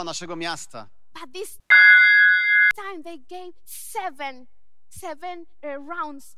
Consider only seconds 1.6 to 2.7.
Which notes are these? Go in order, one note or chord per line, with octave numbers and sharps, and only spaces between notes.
F#6 G#6 C7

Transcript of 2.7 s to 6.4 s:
time they gave seven, seven uh, rounds